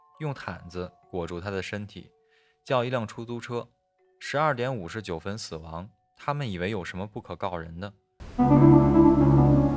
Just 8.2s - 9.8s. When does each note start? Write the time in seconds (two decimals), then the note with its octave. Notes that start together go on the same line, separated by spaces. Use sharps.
8.39 C#2 B3
8.51 D4
8.56 C#2 E4
8.72 C#3 D4
8.83 D4
8.88 C#2
8.94 E4
9.04 C#2 D4
9.20 C#2 C#4
9.37 B3 D4
9.54 C#4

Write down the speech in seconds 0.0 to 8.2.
用毯子裹住他的身体，叫一辆出租车。十二点五十九分死亡。他们以为有什么不可告人的。